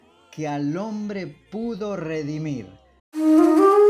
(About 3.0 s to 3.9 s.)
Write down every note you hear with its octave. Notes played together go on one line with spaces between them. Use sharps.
D#4
F4
D#4
G4
G#4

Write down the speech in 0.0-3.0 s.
que al hombre pudo redimir